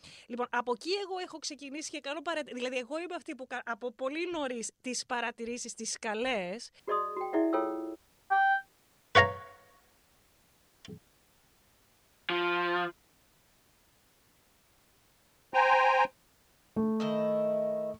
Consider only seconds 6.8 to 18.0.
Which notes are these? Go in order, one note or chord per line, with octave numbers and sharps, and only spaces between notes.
F#4 G#4 D5 D#5 C6 D#6
F#4 G5
E4 G#4 D5 E5 F#5
F4 A4 C#5 G5 D6 E6
G5
B4 C#5 F5 A#5
F3
C5 G5 G#5 A#5
A3
D#3 E4 D#5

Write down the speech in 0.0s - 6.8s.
Λοιπόν, από εκεί εγώ έχω ξεκινήσει και κάνω παρατηρήσει. Δηλαδή, εγώ είμαι αυτή που από πολύ νωρίς τις παρατηρήσεις, τις καλέ,